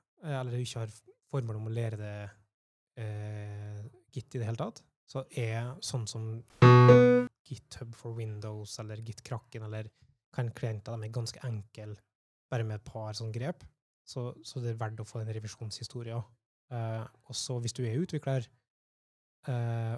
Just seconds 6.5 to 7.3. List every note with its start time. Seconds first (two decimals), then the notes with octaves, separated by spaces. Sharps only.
6.62 B2
6.88 B3